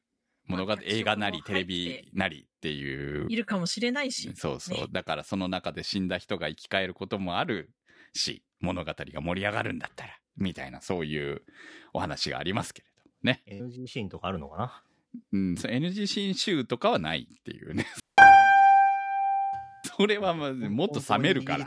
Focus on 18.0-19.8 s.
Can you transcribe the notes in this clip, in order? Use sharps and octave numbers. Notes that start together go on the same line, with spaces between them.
G5 G6